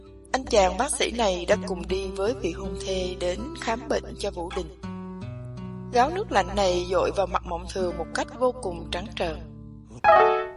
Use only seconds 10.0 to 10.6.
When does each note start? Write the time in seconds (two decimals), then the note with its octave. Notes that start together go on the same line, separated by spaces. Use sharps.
10.04 G#5
10.08 E5
10.12 D#5
10.16 F#4
10.20 A4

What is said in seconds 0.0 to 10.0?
Anh chàng bác sĩ này đã cùng đi với vị hôn thê Đến khám bệnh cho Vũ Đình. Gáo nước lạnh này dội vào mặt mộng thường Một cách vô cùng trắng trợn.